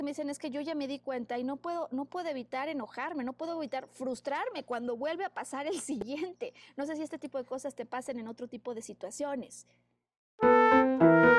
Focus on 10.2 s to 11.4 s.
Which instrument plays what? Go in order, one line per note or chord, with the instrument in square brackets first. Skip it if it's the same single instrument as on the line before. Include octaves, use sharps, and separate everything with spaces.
[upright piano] B3 [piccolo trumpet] A4
[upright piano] C4
[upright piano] E3 E4 [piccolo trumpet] A#4
[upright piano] B3